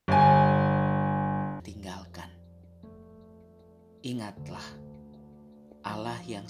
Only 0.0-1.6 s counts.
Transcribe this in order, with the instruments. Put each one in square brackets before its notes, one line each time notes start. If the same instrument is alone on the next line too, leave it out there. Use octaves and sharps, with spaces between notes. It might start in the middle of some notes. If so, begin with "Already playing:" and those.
[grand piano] G1 G#5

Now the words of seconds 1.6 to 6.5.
tinggalkan. Ingatlah, Allah yang